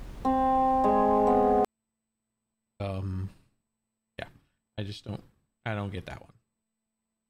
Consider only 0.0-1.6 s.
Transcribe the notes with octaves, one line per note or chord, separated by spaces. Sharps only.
C4
G#3
B3